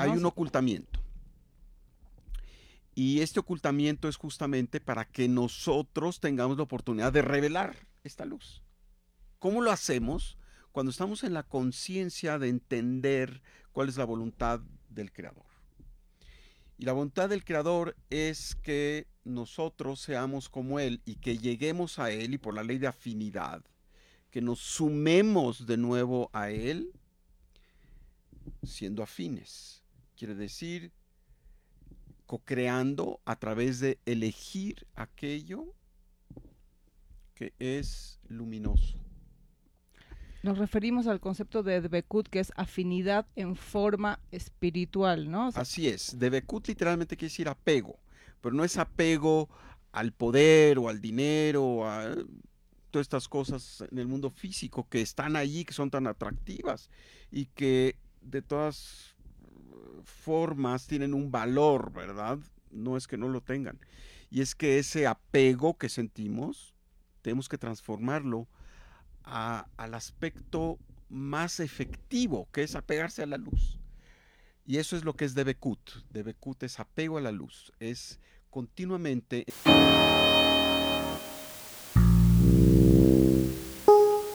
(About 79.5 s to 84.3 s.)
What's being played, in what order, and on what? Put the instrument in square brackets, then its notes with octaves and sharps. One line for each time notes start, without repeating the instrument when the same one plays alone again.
[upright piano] D#1 F#2 D#3 [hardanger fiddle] D#5
[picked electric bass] A#1
[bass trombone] C2
[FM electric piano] G#4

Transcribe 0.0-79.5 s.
¿no? hay un ocultamiento. Y este ocultamiento es justamente para que nosotros tengamos la oportunidad de revelar esta luz. ¿Cómo lo hacemos? Cuando estamos en la conciencia de entender cuál es la voluntad del Creador. Y la voluntad del Creador es que nosotros seamos como Él y que lleguemos a Él y por la ley de afinidad, que nos sumemos de nuevo a Él siendo afines. Quiere decir, co-creando a través de elegir aquello que es luminoso. Nos referimos al concepto de Debekut, que es afinidad en forma espiritual, ¿no? O sea, Así es, Debekut literalmente quiere decir apego, pero no es apego al poder o al dinero o a todas estas cosas en el mundo físico que están allí, que son tan atractivas y que de todas formas tienen un valor, ¿verdad? No es que no lo tengan. Y es que ese apego que sentimos, tenemos que transformarlo al aspecto más efectivo, que es apegarse a la luz. Y eso es lo que es Debekut. Debekut es apego a la luz. Es continuamente,